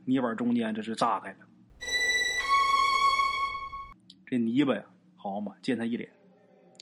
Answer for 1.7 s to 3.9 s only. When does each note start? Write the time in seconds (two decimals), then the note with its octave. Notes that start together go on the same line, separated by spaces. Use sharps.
1.84 B6
2.44 C#6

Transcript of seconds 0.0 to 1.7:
泥碗中间这是炸开了，